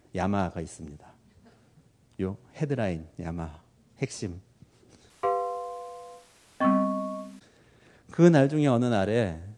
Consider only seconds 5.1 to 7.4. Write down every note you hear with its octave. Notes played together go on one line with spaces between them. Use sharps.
G4 B4 F5 C6
G3 B3 C4 D#5 C#6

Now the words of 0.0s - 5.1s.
야마가 있습니다. 요 헤드라인 야마 핵심.